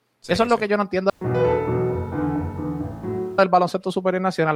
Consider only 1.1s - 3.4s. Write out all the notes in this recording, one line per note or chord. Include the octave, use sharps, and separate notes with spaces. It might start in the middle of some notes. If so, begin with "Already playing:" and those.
E2 B2 F#3
B4
E1 A4
E2 B2 F#3
F#1
E2 D3
F#1
E2 D3
A1
A2 F#3